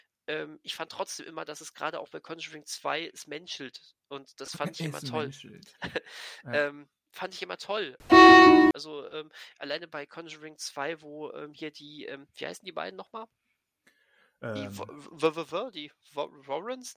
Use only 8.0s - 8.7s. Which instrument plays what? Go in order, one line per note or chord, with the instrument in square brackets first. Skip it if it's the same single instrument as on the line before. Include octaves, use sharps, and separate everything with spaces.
[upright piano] E4 [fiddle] F#4
[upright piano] E4
D#4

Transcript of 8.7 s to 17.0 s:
Also ähm, alleine bei Conjuring 2, wo ähm, hier die, ähm, wie heißen die beiden nochmal? Die, ähm, die Warrens?